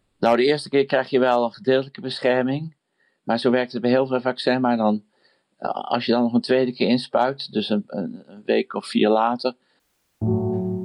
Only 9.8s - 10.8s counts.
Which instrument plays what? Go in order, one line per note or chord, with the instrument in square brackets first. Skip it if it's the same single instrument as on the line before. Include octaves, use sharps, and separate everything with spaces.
[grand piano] A2 F#3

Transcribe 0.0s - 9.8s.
Nou, de eerste keer krijg je wel een gedeeltelijke bescherming. Maar zo werkt het bij heel veel vaccins. Maar dan, als je dan nog een tweede keer inspuit, dus een, een week of vier later,